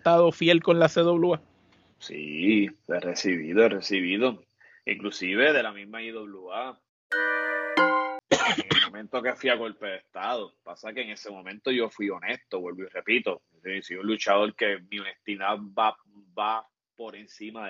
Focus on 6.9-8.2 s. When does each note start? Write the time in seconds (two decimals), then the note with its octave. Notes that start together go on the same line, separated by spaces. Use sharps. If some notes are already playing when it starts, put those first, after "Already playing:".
7.12 D#4 B4 D5 F#6 G6 A#6
7.77 D#4 C5 G5 B5 C6 F6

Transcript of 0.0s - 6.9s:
estado fiel con la CWA? Sí, he recibido, he recibido. Inclusive de la misma IWA